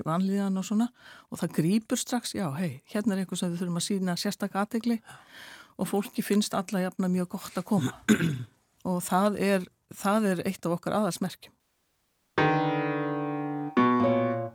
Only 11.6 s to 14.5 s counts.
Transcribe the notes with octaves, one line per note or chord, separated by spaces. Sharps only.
D3 D#3 B4
B2
A#2 C#5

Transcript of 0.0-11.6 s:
vanlíðan og svona og það grýpur strax já, hei, hérna er eitthvað sem við þurfum að sína sérstaklega aðtegli og fólki finnst alla jafna mjög gott að koma og það er, það er eitt af okkar aðarsmerkjum,